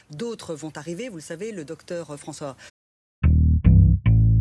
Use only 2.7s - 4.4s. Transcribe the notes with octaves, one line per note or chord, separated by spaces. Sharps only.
D#1
F#1 C2 G2 E3
A1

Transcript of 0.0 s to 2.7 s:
D'autres vont arriver. Vous le savez, le docteur François